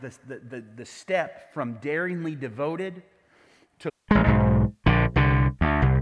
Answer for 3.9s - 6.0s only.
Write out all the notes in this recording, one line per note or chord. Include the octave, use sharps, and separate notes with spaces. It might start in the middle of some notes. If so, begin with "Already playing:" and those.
A1 G#3
B1 G#2
A#1 D3
C2 D3
D2
C2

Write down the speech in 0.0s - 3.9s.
the, the, the, the step from daringly devoted to